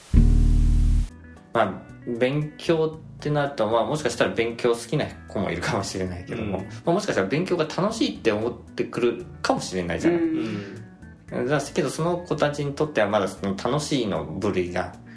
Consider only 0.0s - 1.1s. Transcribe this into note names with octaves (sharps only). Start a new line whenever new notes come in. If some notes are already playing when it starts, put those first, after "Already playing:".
D#1 D3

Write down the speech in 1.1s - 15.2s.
まあ勉強ってなると、まあ、もしかしたら勉強好きな子もいるかもしれないけども、うん。まあ、もしかしたら勉強が楽しいって思ってくるかもしれないじゃない、うん。だけどその子たちにとってはまだその楽しいの部類が